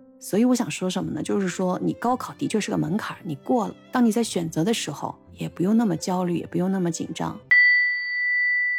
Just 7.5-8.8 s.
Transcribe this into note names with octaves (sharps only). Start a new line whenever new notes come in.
B6